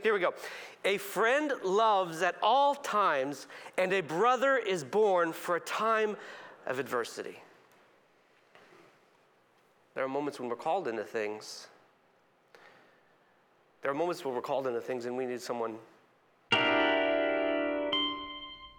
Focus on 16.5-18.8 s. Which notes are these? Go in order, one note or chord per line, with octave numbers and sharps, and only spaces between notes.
D4 E4 F#4 G4 A#4
C6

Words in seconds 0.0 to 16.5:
Here we go. A friend loves at all times, and a brother is born for a time of adversity. There are moments when we're called into things. There are moments when we're called into things and we need someone